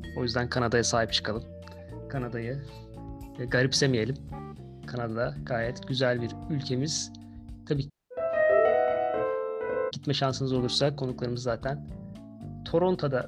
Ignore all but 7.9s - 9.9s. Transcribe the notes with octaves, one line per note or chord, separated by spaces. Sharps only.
B4
C5 E5
D#5
G4 E5
A4
B4 F#5
F#5
A4 C5
B4
C5